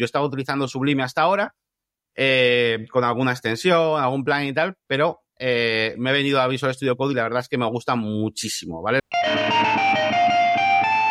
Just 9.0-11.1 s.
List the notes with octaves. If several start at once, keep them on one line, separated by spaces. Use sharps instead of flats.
F5
A2 A3 D4 D#5
D#5
A#5
A5
G5
D#5
F5
F5
G5
A5